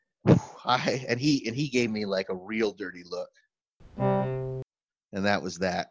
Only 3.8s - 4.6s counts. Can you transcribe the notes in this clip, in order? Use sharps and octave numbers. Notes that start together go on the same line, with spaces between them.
C3 G3